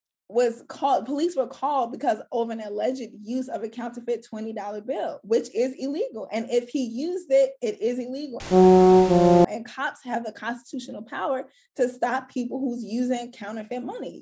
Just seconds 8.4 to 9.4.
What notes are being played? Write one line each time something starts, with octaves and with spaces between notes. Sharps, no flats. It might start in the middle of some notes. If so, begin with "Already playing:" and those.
F#3
F3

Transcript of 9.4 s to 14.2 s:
And cops have the constitutional power to stop people who's using counterfeit money.